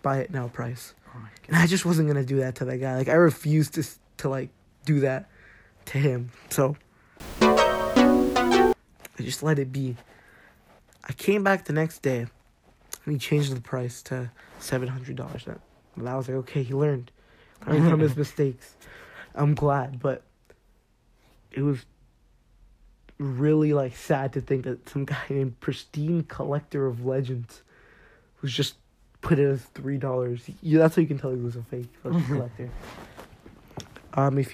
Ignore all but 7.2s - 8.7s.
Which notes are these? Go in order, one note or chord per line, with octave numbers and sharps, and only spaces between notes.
A3 F#4 B4 C5 D5
C#5 D#5 E5 A#5 C#6 G6
B3 C#4 D4 F#4 C#5
B3 F4 F#5
F#4 G4 A4 G5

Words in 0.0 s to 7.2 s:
buy it now price. And I just wasn't gonna do that to that guy. Like I refused to to like do that to him. So